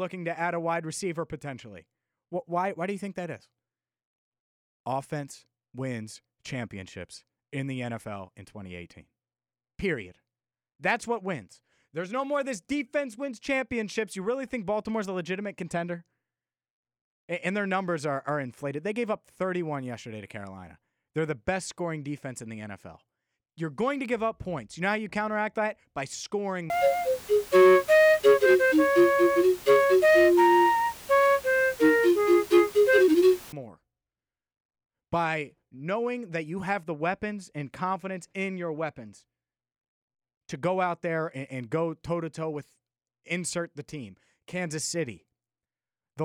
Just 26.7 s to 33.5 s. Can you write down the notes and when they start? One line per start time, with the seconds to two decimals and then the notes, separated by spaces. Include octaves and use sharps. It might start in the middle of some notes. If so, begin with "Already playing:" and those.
Already playing: F5
26.82 C#5
27.05 C5
27.29 G#4
27.52 F#4 C#5
27.89 D#5
28.24 G#4 C#5
28.41 G#4 C5
28.47 F#4
28.59 C5
28.72 D#4
28.78 C#5
28.96 F4
29.19 F4
29.35 F4
29.43 F#4
29.66 G#4 C#5
29.90 F#4
30.02 D#5
30.14 F4
30.38 A#5
31.09 C#5
31.44 C5
31.80 D#4 A#4
32.03 F4
32.15 G#4
32.27 F4
32.51 F4 G#4
32.75 G#4
32.87 C5
32.93 G#4
32.99 F#4
33.09 D#4
33.15 F4
33.22 F#4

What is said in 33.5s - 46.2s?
more. By knowing that you have the weapons and confidence in your weapons to go out there and, and go toe to toe with insert the team. Kansas City, the